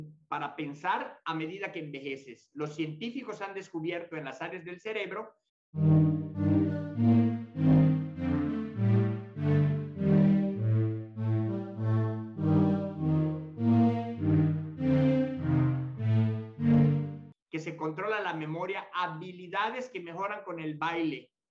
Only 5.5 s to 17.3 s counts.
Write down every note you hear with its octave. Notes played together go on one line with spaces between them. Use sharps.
G2 D#3
G2 D#3 D4
D4
A2 A#3
G2 D#3 C4
F2 D3 C4
A3
A2 G3
G2 D3 A3
F2 D#3 G3
A2
A2 A3
G3
A2 A3
G2 D#3 G3
F2 D#3
A2 A#3
G2 D#3
F2 D3 C4
F2 C3 D#3
A2 A3
G2 D3 A#3